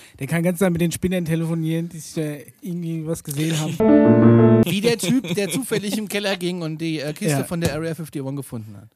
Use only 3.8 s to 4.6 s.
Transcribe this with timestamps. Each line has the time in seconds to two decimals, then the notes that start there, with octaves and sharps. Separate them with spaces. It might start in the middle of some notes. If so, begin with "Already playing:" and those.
Already playing: A3
3.88 D4
4.05 A#2
4.22 A#2
4.38 A3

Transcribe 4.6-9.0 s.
wie der Typ, der zufällig im Keller ging und die äh, Kiste Ja. von der Area 51 gefunden hat.